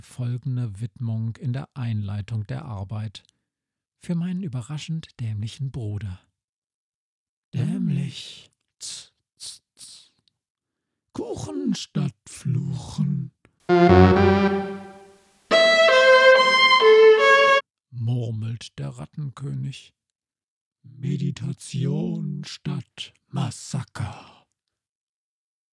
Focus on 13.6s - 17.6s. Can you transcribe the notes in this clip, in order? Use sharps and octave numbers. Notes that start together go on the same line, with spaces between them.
F3
F#2
G3
E5
C5
C6
A4
C#5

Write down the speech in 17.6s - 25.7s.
murmelt der Rattenkönig. Meditation statt Massaker.